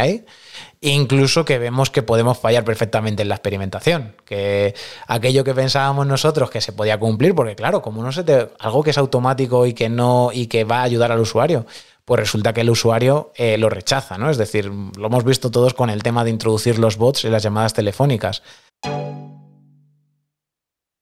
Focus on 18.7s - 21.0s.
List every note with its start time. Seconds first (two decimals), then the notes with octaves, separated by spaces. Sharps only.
18.83 D3 G3 B3 G#5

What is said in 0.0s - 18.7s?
ahí. Incluso que vemos que podemos fallar perfectamente en la experimentación, que aquello que pensábamos nosotros que se podía cumplir, porque claro, como no se te, algo que es automático y que no y que va a ayudar al usuario, pues resulta que el usuario eh, lo rechaza, ¿no? Es decir, lo hemos visto todos con el tema de introducir los bots en las llamadas telefónicas.